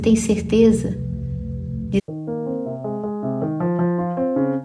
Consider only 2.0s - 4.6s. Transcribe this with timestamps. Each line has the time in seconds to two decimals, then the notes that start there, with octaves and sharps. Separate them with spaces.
2.08 D#3
2.27 A#3
2.46 C4
2.66 C3
2.84 G#3
3.03 G#3
3.23 C3
3.42 D#3
3.60 F3
3.79 F3
3.98 F4
4.17 C4
4.36 C#3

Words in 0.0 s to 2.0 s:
têm certeza de